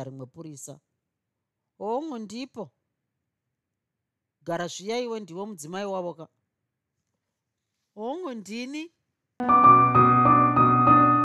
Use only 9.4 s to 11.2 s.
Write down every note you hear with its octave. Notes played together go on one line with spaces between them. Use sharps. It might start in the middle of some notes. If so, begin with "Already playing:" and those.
Already playing: B3
D6
B2 D6
B2 D#6
D4 D6
B2 D#6
D4 D#6